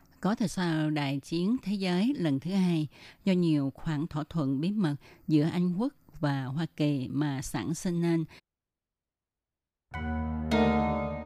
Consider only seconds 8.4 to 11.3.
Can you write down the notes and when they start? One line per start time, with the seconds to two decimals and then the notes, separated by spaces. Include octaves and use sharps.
9.94 D#2 F#5 B5
10.51 D3 A3 D#4 A#4